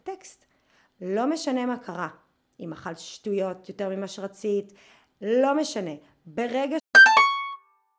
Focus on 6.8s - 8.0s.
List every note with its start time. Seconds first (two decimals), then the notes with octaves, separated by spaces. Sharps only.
6.95 G6
7.06 A5
7.17 C#6